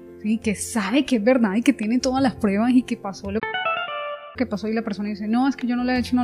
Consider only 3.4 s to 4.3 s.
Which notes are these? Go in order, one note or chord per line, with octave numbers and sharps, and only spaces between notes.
A4
F#5
E5
F5
D5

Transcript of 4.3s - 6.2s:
que pasó y la persona dice, no, es que yo no lo he hecho, no